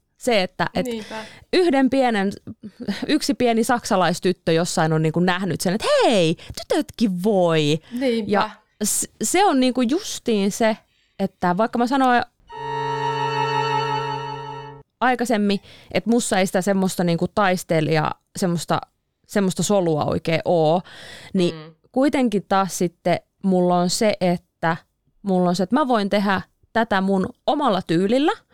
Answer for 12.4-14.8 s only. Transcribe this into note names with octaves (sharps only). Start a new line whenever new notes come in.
C#3 A4 A#5 F#6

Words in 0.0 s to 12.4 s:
Se, että et yhden pienen, yksi pieni saksalaistyttö jossain on niinku nähnyt sen, että hei, tytötkin voi. Niinpä. Ja se on niinku justiin se, että vaikka mä sanoin